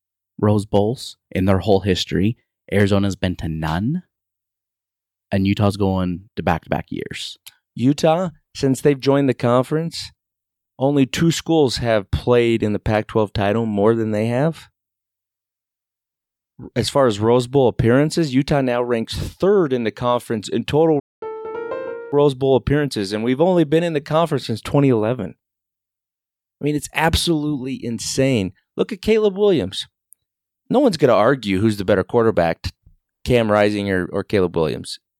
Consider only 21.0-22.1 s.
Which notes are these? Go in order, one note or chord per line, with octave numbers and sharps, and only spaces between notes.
A4
A4
A#4
C5
A#4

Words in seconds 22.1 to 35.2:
Rose Bowl appearances, and we've only been in the conference since 2011. I mean, it's absolutely insane. Look at Caleb Williams. No one's going to argue who's the better quarterback, Cam Rising or, or Caleb Williams.